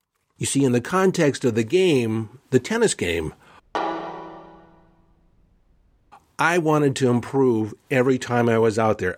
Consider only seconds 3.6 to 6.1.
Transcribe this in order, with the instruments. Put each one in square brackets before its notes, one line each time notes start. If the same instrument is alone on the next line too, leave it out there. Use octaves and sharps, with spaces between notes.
[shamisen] E3 F#3 G3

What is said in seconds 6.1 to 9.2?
I wanted to improve every time I was out there.